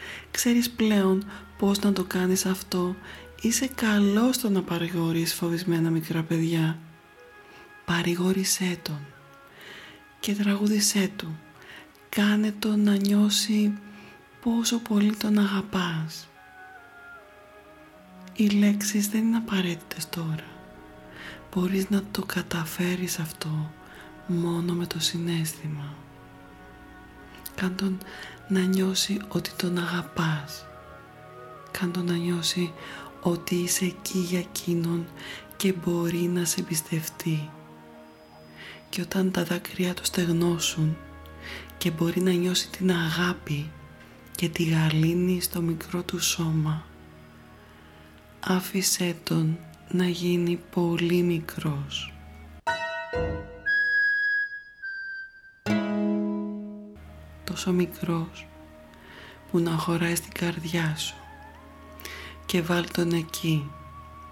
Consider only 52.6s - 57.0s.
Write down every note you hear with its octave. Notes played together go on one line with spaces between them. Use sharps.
E5 A#5 F#6 A#6
G#1 E2 B4 F5
G#6
G6
G#3 E4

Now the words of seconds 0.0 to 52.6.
Ξέρεις πλέον πώς να το κάνεις αυτό Είσαι καλός στο να παρηγορείς φοβισμένα μικρά παιδιά. Παρηγόρησέ τον και τραγούδισέ του. Κάνε τον να νιώσει πόσο πολύ τον αγαπάς. Οι λέξεις δεν είναι απαραίτητες τώρα. Μπορείς να το καταφέρεις αυτό μόνο με το συνέστημα. Κάν τον να νιώσει ότι τον αγαπάς. Κάν τον να νιώσει ότι είσαι εκεί για εκείνον και μπορεί να σε εμπιστευτεί. Και όταν τα δάκρυα του στεγνώσουν και μπορεί να νιώσει την αγάπη και τη γαλήνη στο μικρό του σώμα, άφησέ τον να γίνει πολύ μικρός,